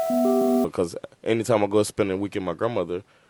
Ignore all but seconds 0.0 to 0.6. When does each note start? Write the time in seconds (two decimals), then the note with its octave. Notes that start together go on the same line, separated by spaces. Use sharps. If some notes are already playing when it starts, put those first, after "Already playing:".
Already playing: E5 F#5
0.10 B3
0.25 G4
0.41 B3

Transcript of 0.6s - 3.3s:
Because anytime I go spend a week with my grandmother,